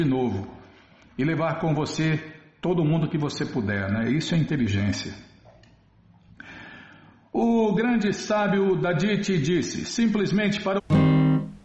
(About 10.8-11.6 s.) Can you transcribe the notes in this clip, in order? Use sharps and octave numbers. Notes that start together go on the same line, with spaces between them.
D#3 G3 C4